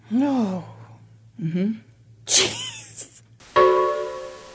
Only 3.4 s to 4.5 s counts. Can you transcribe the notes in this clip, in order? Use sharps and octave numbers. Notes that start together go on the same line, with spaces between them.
F#4 A4 C5 D5 B5 C#6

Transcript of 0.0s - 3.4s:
No. Mm-hmm. Jeez.